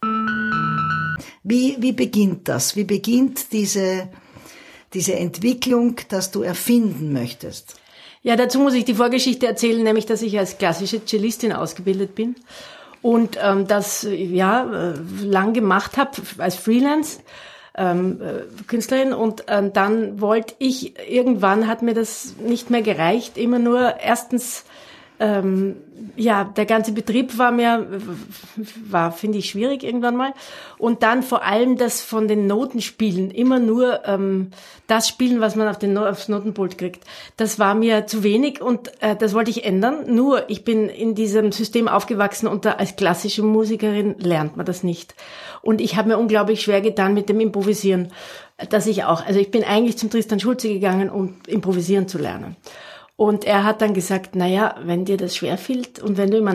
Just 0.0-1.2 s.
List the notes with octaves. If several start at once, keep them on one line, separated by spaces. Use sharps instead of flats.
A3 E6
C#2 F#6
D#3 E6
F#2 E6
F#6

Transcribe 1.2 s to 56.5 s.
Wie, wie beginnt das? Wie beginnt diese, diese Entwicklung, dass du erfinden möchtest? Ja, dazu muss ich die Vorgeschichte erzählen, nämlich, dass ich als klassische Cellistin ausgebildet bin und ähm, das ja äh, lang gemacht habe als Freelance. Ähm, äh, Künstlerin und ähm, dann wollte ich irgendwann hat mir das nicht mehr gereicht immer nur erstens ähm, ja, der ganze Betrieb war mir, war, finde ich, schwierig irgendwann mal. Und dann vor allem das von den Notenspielen, immer nur ähm, das Spielen, was man auf den, aufs Notenpult kriegt. Das war mir zu wenig und äh, das wollte ich ändern. Nur, ich bin in diesem System aufgewachsen und da als klassische Musikerin lernt man das nicht. Und ich habe mir unglaublich schwer getan mit dem Improvisieren, dass ich auch, also ich bin eigentlich zum Tristan Schulze gegangen, um improvisieren zu lernen. Und er hat dann gesagt, na ja, wenn dir das schwerfällt und wenn du immer